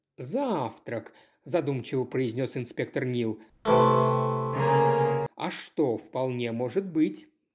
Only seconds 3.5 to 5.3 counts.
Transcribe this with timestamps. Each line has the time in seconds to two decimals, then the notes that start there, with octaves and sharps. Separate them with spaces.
3.65 C3 E3 A3
4.53 C#3 A#3